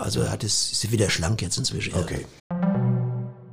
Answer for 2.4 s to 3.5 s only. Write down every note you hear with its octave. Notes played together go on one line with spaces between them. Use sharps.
F3
G3
B2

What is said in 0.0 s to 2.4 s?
Also er hat es, ist wieder schlank jetzt inzwischen. ja. Okay.